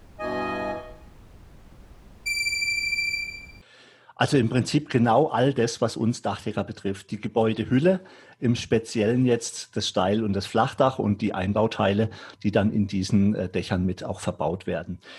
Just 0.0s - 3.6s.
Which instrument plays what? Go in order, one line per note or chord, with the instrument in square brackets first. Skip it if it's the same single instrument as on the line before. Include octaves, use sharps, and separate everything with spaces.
[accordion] G2 B2 E3 D#5 G#5
[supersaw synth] D7